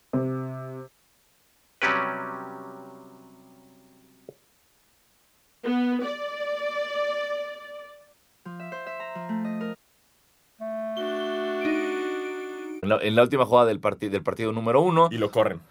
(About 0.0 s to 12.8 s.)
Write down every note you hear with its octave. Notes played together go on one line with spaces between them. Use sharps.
C3
C3 F#3 G3 C#4 G4 B4
B3
D5
F3
E5
C5
E5
A#5
F3
A3
D#5
A#4
A3
D4 F#4 G7
D#4 D7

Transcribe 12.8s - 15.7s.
En la, en la última jugada del, del partido número uno, Y lo corren.